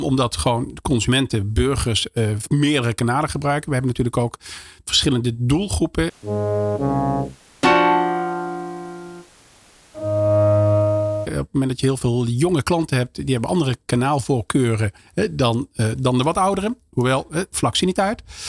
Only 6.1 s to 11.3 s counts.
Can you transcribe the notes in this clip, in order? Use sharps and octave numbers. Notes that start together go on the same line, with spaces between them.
G#2 G#3
C2 C#3
F3 D4 F#4 F#5 A5
G#2 D#4